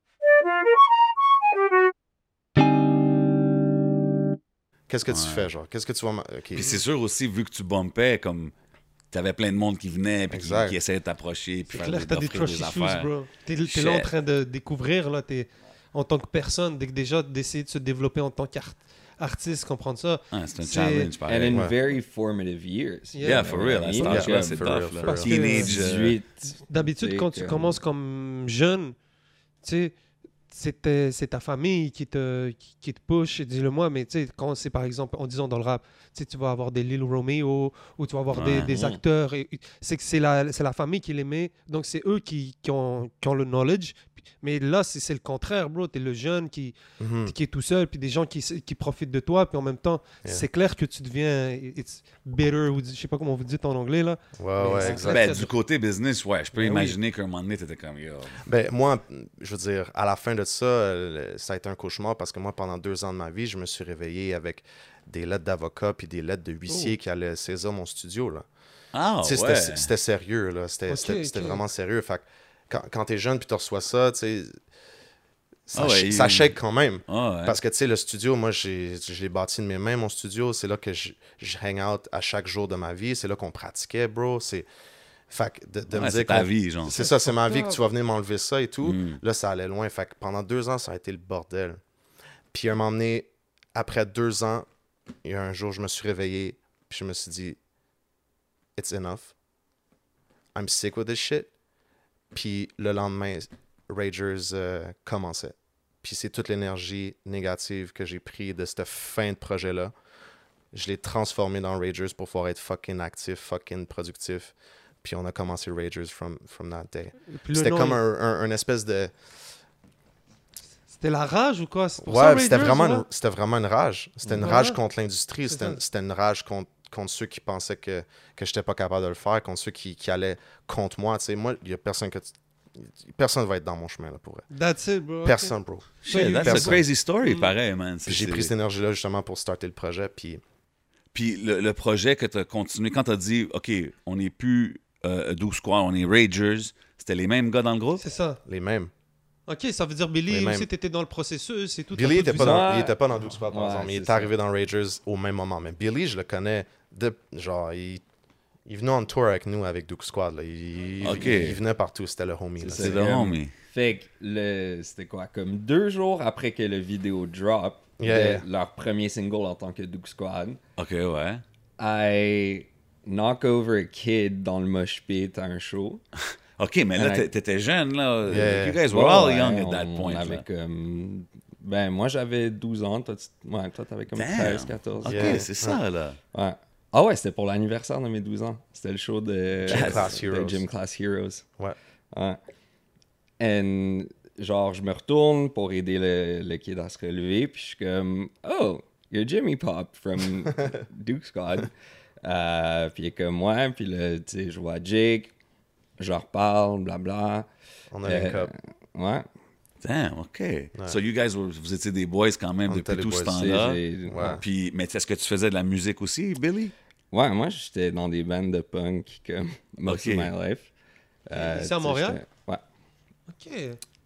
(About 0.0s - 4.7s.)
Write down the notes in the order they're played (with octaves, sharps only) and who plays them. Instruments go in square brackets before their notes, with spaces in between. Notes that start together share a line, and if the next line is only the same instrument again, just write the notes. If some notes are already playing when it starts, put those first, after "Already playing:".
[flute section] D5
F4
A#4
C#6
A#5
C#6
G#5
G4
F#4
[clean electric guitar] D3 G3 C4 D#4 G#5